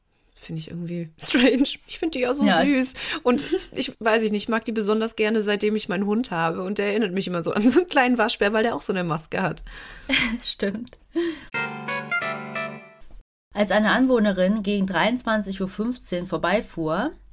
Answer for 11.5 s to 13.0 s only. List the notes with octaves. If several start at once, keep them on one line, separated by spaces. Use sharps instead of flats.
D2 D3 G3 A#4 C5
B4 C#5
F5
D2 D3 G3 D5 E5
D5 E5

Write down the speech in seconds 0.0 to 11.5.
Finde ich irgendwie strange. Ich finde die ja so Ja, süß. Und ich weiß ich nicht, ich mag die besonders gerne, seitdem ich meinen Hund habe. Und der erinnert mich immer so an so einen kleinen Waschbär, weil der auch so eine Maske hat. Stimmt.